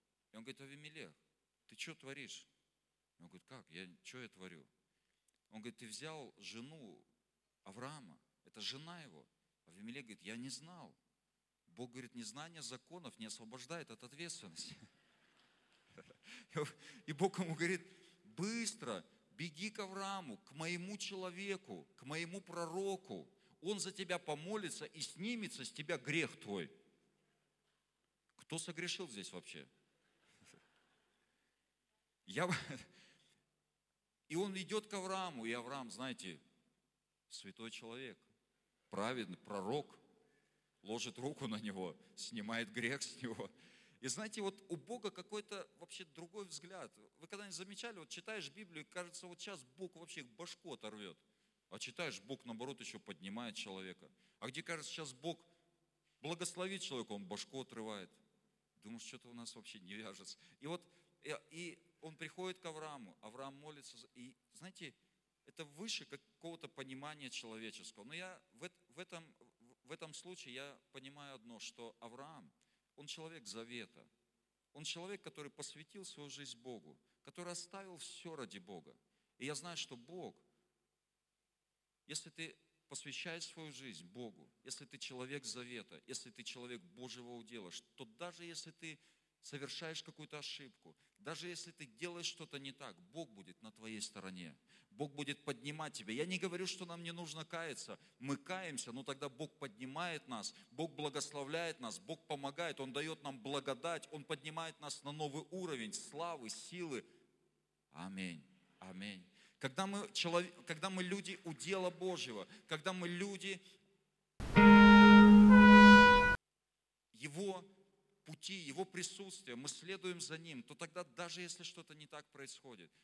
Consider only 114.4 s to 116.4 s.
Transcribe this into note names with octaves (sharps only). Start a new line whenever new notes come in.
G#3 A#4
B4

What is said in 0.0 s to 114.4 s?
И он говорит, Авимелех, ты что творишь? Он говорит, как, я, что я творю? Он говорит, ты взял жену Авраама, это жена его. Авимелех говорит, я не знал. Бог говорит, незнание законов не освобождает от ответственности. И Бог ему говорит, быстро беги к Аврааму, к моему человеку, к моему пророку. Он за тебя помолится и снимется с тебя грех твой. Кто согрешил здесь вообще? Я... И он идет к Аврааму, и Авраам, знаете, святой человек, праведный пророк, ложит руку на него, снимает грех с него– и знаете, вот у Бога какой-то вообще другой взгляд. Вы когда-нибудь замечали, вот читаешь Библию, кажется, вот сейчас Бог вообще башку оторвет. А читаешь, Бог, наоборот, еще поднимает человека. А где, кажется, сейчас Бог благословит человека, он башку отрывает. Думаешь, что-то у нас вообще не вяжется. И вот, и, и он приходит к Аврааму, Авраам молится. И, знаете, это выше какого-то понимания человеческого. Но я в, в, этом, в этом случае я понимаю одно, что Авраам– он человек завета. Он человек, который посвятил свою жизнь Богу, который оставил все ради Бога. И я знаю, что Бог, если ты посвящаешь свою жизнь Богу, если ты человек завета, если ты человек Божьего удела, то даже если ты совершаешь какую-то ошибку, даже если ты делаешь что-то не так, Бог будет на твоей стороне. Бог будет поднимать тебя. Я не говорю, что нам не нужно каяться. Мы каемся, но тогда Бог поднимает нас, Бог благословляет нас, Бог помогает, Он дает нам благодать, Он поднимает нас на новый уровень славы, силы. Аминь. Аминь. когда мы, человек, когда мы люди удела Божьего, когда мы люди